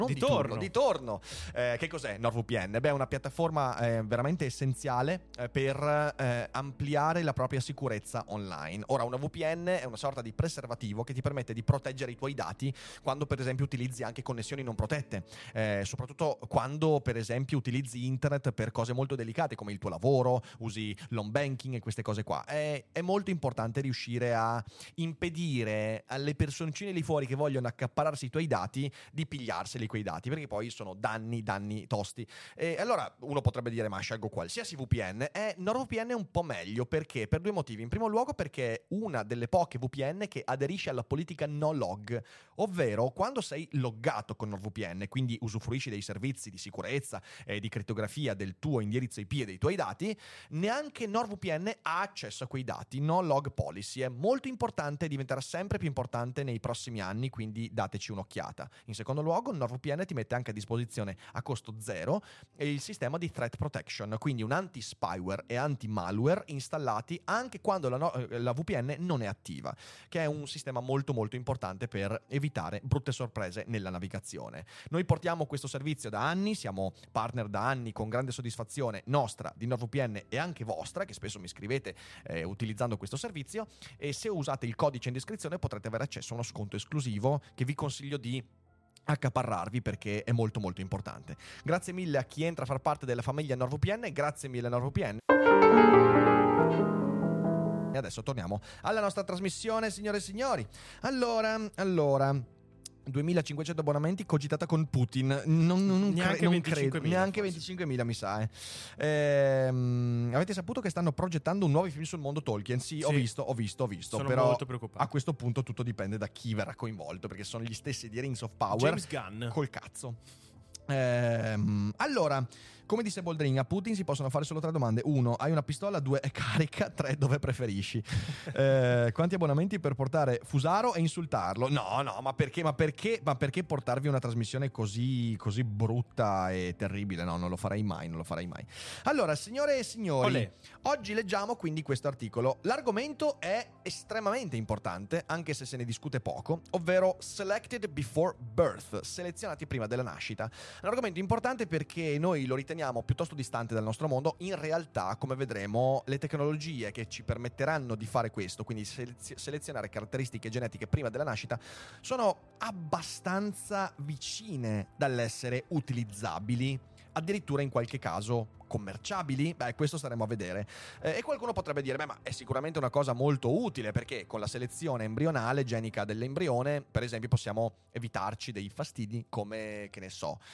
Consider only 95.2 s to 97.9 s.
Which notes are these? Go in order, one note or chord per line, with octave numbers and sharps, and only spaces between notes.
D4 C5
A#4
G3
A4
A#3
G#4
A#2 G4
D4
G#4
G3
E3 A#4
G#3
C#4
E3
E3
G#3